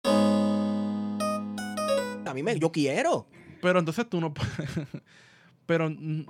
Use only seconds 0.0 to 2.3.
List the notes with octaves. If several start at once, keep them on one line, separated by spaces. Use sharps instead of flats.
G#2 G#3 B3 C#5
D#5
F#5
D#5
C#5
B4